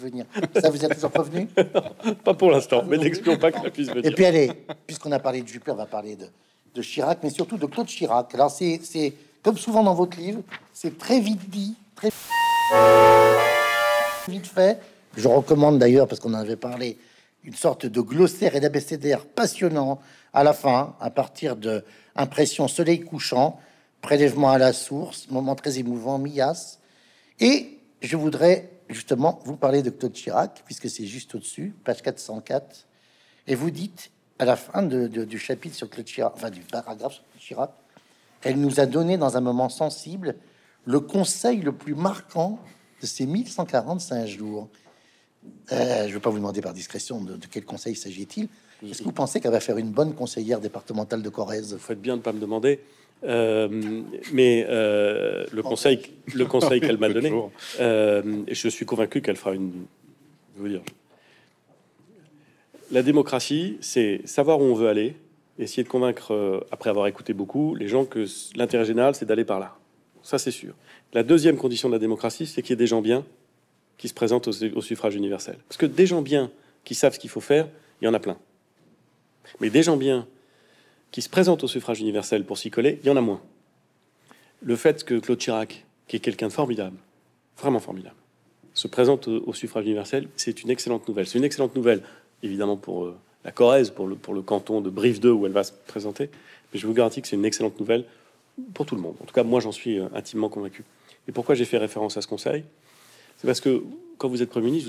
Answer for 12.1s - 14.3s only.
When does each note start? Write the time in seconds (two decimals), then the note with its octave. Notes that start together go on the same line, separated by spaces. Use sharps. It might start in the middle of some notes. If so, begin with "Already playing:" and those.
12.31 A#5
12.72 A#2 B3 A4 C#5
13.37 D5 F5 G#5 B5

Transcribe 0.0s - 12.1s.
venir. Ça vous êtes toujours prévenu Pas pour l'instant, mais n'excluons pas que cela puisse venir. Et puis allez, puisqu'on a parlé de Juppé, on va parler de, de Chirac, mais surtout de Claude Chirac. Alors c'est comme souvent dans votre livre, c'est très vite dit, très